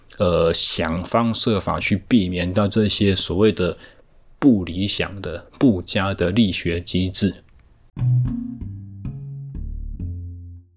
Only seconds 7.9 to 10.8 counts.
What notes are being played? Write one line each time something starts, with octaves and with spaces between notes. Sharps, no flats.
B2 D3
A#3 C4
G2
C#3
D1
F2